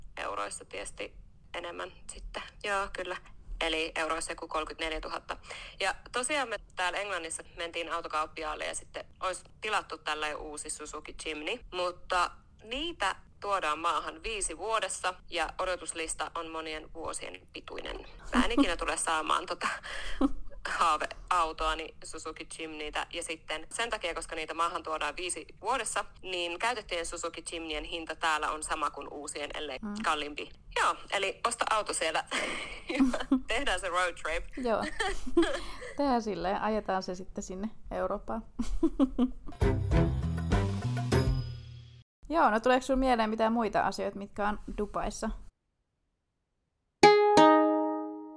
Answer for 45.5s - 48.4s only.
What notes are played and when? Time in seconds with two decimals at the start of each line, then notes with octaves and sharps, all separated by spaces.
47.03 G#4
47.37 D#4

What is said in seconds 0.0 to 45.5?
euroissa tietysti enemmän sitten. Joo, kyllä. Eli euroissa joku 34 000. Ja tosiaan me täällä Englannissa mentiin autokauppiaalle ja sitten olisi tilattu tällä uusi Suzuki Jimny, mutta niitä tuodaan maahan viisi vuodessa ja odotuslista on monien vuosien pituinen. Mä en ikinä tule saamaan tota haaveautoa, niin Suzuki Jimnytä. Ja sitten sen takia, koska niitä maahan tuodaan viisi vuodessa, niin käytettyjen Suzuki Jimnien hinta täällä on sama kuin uusien, ellei mm. kalliimpi. Joo, eli osta auto siellä tehdään se road trip. Joo. Tehdään silleen, ajetaan se sitten sinne Eurooppaan. Joo, no tuleeko sinulle mieleen mitään muita asioita, mitkä on Dubaissa